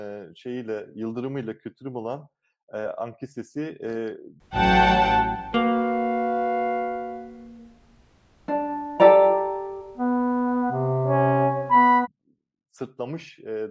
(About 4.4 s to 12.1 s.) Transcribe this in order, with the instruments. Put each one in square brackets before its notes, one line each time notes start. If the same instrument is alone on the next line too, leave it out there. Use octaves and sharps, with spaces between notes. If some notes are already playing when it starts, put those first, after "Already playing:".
[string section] A1 F#3 F#5 G5 A5
[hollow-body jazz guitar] A#3 [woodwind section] F#4 B4 F5
[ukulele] D4
G4 A4 D5 A#5
[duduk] B3
C3
[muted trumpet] C#4
[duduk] B3 [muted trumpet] B5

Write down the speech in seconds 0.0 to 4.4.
şeyiyle, yıldırımıyla kötürüm olan Ankises'i